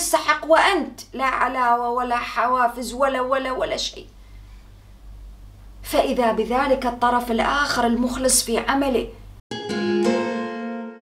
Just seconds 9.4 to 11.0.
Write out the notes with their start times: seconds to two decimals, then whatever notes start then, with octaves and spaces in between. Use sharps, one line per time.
9.51 G#4
9.69 G#3 F4
10.04 A#3 A4 C5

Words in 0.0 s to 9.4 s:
يستحق وأنت لا علاوة ولا حوافز ولا ولا ولا شيء. فإذا بذلك الطرف الآخر المخلص في عمله